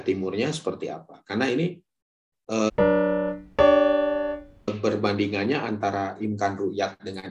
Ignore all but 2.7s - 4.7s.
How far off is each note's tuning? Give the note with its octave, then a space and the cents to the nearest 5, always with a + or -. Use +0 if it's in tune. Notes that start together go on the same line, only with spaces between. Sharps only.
F#3 +0 D4 +0 B4 -45
D4 +0 G4 +0 C#5 +30